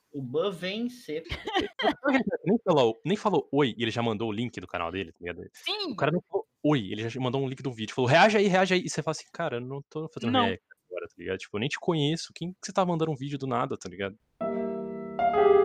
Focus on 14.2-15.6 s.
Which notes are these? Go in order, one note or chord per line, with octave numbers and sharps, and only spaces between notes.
E3 G3 A#3 E5
F5
G#4
G4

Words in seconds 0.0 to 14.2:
O Ban vence. nem, falou, nem falou oi e ele já mandou o link do canal dele, tá ligado? Sim. O cara nem falou oi, ele já mandou um link do vídeo, falou reage aí, reage aí. E você fala assim, cara, eu não tô fazendo não. react agora, tá ligado? Tipo, eu nem te conheço. Quem que você tá mandando um vídeo do nada, tá ligado?